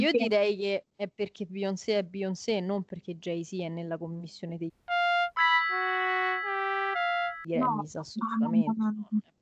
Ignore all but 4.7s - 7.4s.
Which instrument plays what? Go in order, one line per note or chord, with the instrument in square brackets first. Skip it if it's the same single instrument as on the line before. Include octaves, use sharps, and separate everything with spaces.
[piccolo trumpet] F5
[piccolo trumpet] B5 [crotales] E6 G#6 B6
[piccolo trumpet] F#4
G4
F5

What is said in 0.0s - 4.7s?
io direi che è perché Beyoncé è Beyoncé, non perché Jay-Z è nella commissione dei